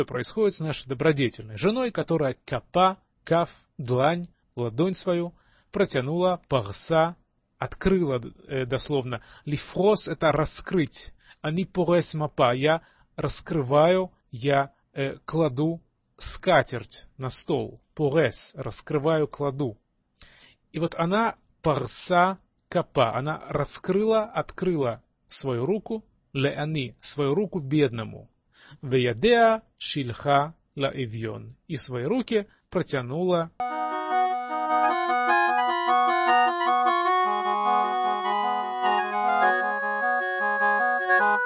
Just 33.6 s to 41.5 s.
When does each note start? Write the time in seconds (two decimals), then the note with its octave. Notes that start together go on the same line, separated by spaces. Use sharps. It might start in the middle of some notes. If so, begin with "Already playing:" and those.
Already playing: B3 F#5
33.70 D#4
33.91 F#4
34.10 B3 F#5
34.30 B3
34.49 D#4
34.69 B3 F#5
34.83 G#5
34.88 F4 F#5
35.08 B3 F#5
35.28 F4 G#5
35.48 B3
35.58 B5
35.68 F4
35.87 B3 C#6
36.07 F4 F#5
36.27 B3 A#5
36.46 F4
36.60 B5
36.66 B3 C#6
36.86 F4 C#6
37.05 F#4 C#6
37.25 G#3
37.44 G#3
37.65 B3
37.84 F#4
38.04 G#3
38.24 G#3 B5
38.43 B3
38.62 F#4
38.83 G#3 A#5
38.98 G#3 G#5
39.12 F#5
39.23 B3 F5
39.41 F#4 C#5
39.62 G#3
39.82 G#3
40.01 B3
40.21 F#4
40.40 G#3
40.60 G#3
40.79 B3
41.00 F#4
41.09 C#5
41.19 G#3 B4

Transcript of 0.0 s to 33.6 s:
происходит с нашей добродетельной женой, которая капа, каф, длань, ладонь свою протянула парса открыла э, дословно. Лифрос– это раскрыть. Они порес мапа. Я раскрываю, я э, кладу скатерть на стол. Порес– раскрываю, кладу. И вот она парса капа. Она раскрыла, открыла свою руку, леани, свою руку бедному. Веядеа шильха лаэвьон, и свои руки протянула